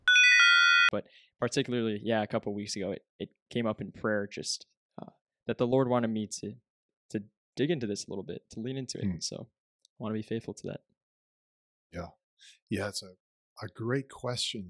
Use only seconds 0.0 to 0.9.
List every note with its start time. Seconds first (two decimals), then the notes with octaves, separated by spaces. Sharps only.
0.08 F#6
0.16 D#7
0.24 B6
0.32 A#6
0.40 F6